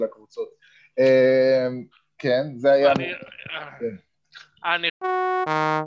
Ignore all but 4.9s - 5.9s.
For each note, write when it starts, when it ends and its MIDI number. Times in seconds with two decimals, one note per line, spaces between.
5.02 5.42 66
5.46 5.80 51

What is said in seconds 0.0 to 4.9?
הקבוצות. אה, כן, זה היה... אני- כן. אני